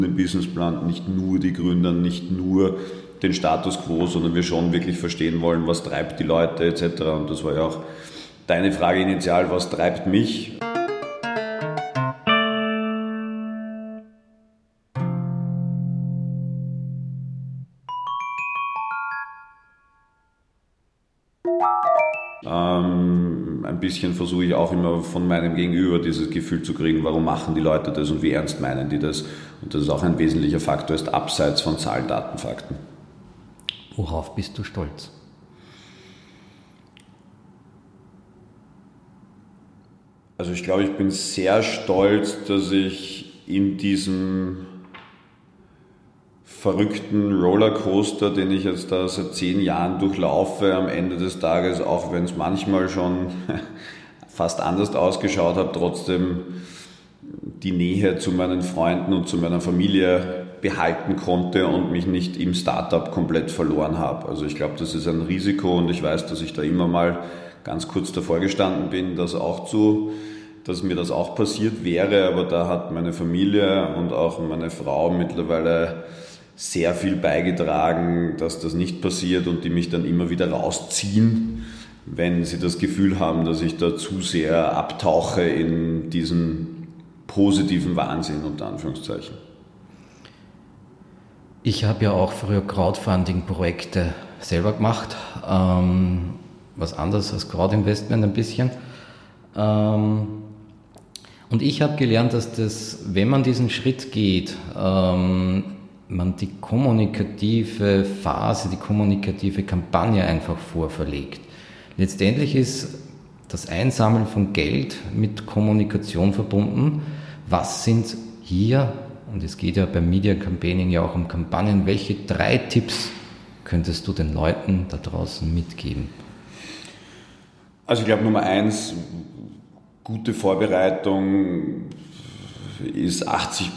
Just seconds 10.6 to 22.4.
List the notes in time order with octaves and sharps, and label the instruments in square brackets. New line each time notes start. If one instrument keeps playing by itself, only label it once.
[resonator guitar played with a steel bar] A#3
F4
G#4
D5
A#3
A3
D#3
F#5
C3
[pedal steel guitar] A3 D5
[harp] C3 F3
[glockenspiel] B5
C#6
D7
D#7
C#6
A5
F6
G#6
[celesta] F4 E5
F#5 G#5 A#5 D6 E6
E5 F5 D6
D#5 A#5 D7
E7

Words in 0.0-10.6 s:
den Businessplan, nicht nur die Gründer, nicht nur den Status quo, sondern wir schon wirklich verstehen wollen, was treibt die Leute etc. Und das war ja auch deine Frage initial, was treibt mich?